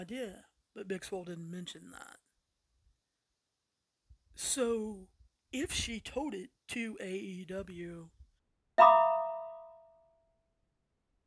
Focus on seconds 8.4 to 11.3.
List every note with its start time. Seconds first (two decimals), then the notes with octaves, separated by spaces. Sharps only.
8.78 E5 F5 A#5 B5 D6 D#6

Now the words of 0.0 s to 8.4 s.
idea, but Big Swole didn't mention that. So, if she told it to AEW